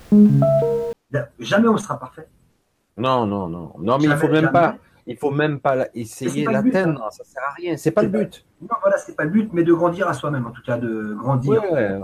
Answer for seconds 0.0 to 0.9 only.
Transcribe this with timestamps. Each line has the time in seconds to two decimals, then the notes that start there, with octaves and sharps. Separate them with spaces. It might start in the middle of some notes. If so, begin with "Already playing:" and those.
0.12 G#3
0.29 C#3
0.42 E5
0.62 A#4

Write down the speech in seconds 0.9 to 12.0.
jamais on sera parfait. Non, non, non, non, mais il faut même pas, il faut même pas essayer d'atteindre. Hein. Ça sert à rien. C'est pas le but. non, voilà, c'est pas le but, mais de grandir à soi-même, en tout cas, de grandir